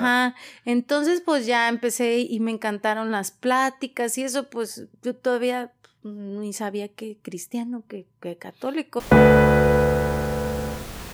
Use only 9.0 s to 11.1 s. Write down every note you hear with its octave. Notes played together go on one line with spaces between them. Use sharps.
D2 B4